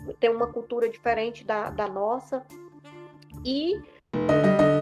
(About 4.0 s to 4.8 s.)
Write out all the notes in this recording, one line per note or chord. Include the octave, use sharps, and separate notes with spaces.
F1
D3 D#5
G3 D#5
D3 D#5